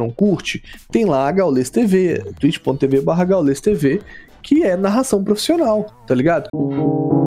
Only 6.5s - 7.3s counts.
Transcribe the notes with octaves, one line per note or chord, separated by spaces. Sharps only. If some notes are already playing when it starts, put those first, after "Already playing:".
D#3
C#3
D#3
C#3
C#3 E3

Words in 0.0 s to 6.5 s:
não curte, tem lá a Gaules TV, twitch.tv barra Gaules TV, que é narração profissional, tá ligado?